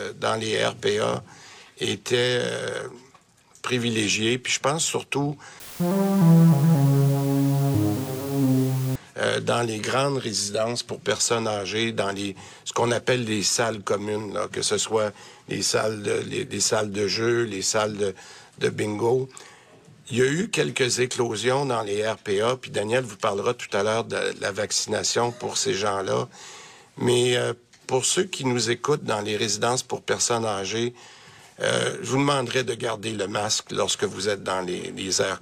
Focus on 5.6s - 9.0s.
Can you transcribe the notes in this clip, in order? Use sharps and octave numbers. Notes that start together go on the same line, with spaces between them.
F3
G3
E3
C#3
E3
C#3
G#2
C3
C#3
C3